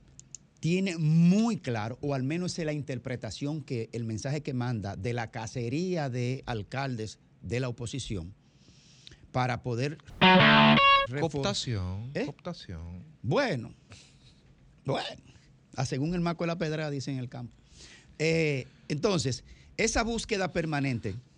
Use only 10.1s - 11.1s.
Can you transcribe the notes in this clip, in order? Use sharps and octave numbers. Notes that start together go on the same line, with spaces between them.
F#3
D2
C#5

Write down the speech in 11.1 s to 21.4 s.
Cooptación, ¿Eh? cooptación. Bueno, bueno, a según el marco de la pedra, dicen en el campo. Eh, entonces, esa búsqueda permanente